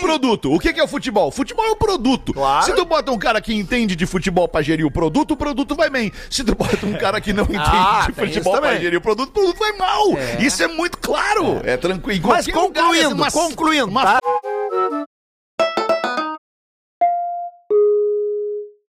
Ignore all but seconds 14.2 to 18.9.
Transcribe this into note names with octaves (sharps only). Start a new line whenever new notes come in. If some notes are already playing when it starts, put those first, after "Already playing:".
B4 G#5 C6
G#4 C5 G5
F#4 A#4 C#5 E6
D4 E5 E6
E5
A4
E5
B3
D#4
F5
G#4